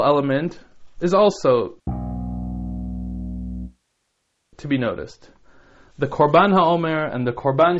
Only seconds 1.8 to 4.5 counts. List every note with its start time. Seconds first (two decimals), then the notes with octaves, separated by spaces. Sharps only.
1.87 B1 G#2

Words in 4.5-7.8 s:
to be noticed. The Korban HaOmer and the Korban